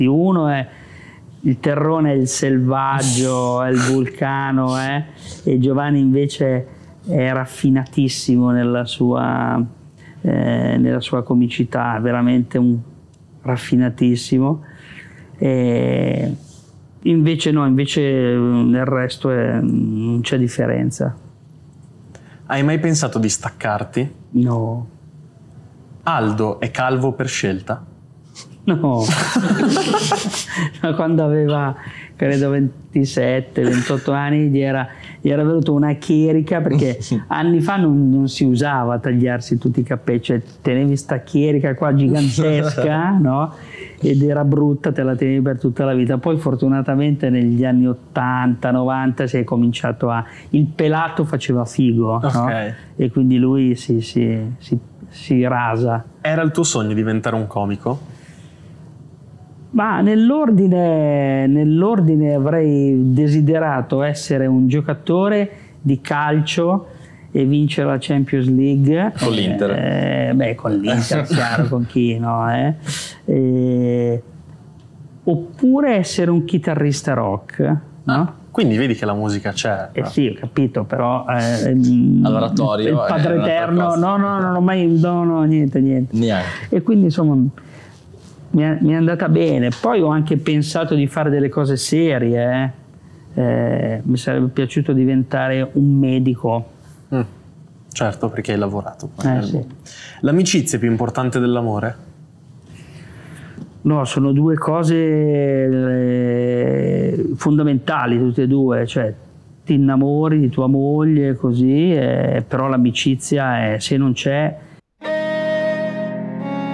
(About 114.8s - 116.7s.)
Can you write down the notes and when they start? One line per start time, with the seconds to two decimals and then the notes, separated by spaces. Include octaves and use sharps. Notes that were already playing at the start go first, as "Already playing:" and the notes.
115.03 C3 F3 G#3 D#4 D#5
116.42 C#4 C#5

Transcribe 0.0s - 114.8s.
Uno è il terrone è il selvaggio, è il vulcano, eh? e Giovanni invece è raffinatissimo nella sua, eh, nella sua comicità, veramente un raffinatissimo. E invece no, invece eh, nel resto è- non c'è differenza. Hai mai pensato di staccarti? No, Aldo è calvo per scelta? no. Ma Quando aveva credo 27, 28 anni gli era, gli era venuta una chierica perché anni fa non, non si usava tagliarsi tutti i capelli, cioè tenevi sta chierica qua gigantesca, no? Ed era brutta, te la tenevi per tutta la vita. Poi fortunatamente negli anni 80, 90 si è cominciato a... Il pelato faceva figo, no? Ok. E quindi lui si, si, si, si rasa. Era il tuo sogno diventare un comico? Ma nell'ordine, nell'ordine avrei desiderato essere un giocatore di calcio e vincere la Champions League. Con l'Inter. Eh, beh, con l'Inter, chiaro, con chi no? eh? Eh, oppure essere un chitarrista rock, no? Quindi vedi che la musica c'è. Eh sì, ho capito, però... Eh, mm, All'oratorio Il è Padre Eterno, no, no, non ho mai... No, no, niente, niente. Neanche. E quindi insomma mi è, mi è andata bene. Poi ho anche pensato di fare delle cose serie. eh. Eh, mi sarebbe piaciuto diventare un medico, Mm. Certo, perché hai lavorato. Eh, sì. L'amicizia è più importante dell'amore? No, sono due cose eh, fondamentali tutte e due, cioè ti innamori di tua moglie così, eh, però l'amicizia è- se non c'è